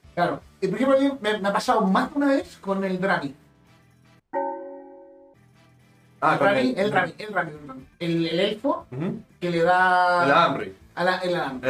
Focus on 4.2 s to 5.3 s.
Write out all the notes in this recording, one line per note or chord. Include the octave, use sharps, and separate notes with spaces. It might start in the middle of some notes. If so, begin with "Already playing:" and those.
C#4 E4 F#4 C#5 G#5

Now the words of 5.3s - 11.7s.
Ah, el, Rami, el el Rami, el Rami. El, el elfo que le da. El alambre. A la, el alambre.